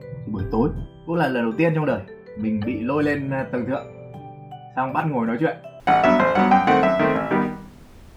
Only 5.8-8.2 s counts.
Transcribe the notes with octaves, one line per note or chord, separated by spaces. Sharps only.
A1 F#5
G2 F#3 B3 E5
A1 C5
G2 F#3 B3 F#5
F#2 G5
D#3 A3 C4 F#5
F#2 E5
D#3 A3 C4
A1
D#3 G3 B3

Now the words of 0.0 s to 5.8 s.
buổi tối Cũng là lần đầu tiên trong đời Mình bị lôi lên à, tầng thượng. Xong bắt ngồi nói chuyện.